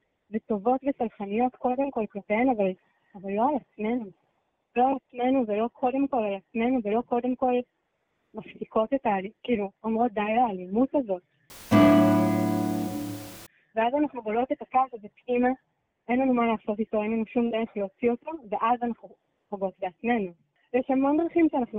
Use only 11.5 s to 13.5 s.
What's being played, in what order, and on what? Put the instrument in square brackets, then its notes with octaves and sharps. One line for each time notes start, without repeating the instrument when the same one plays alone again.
[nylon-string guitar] A2 F#3 B3 D4 E4 F4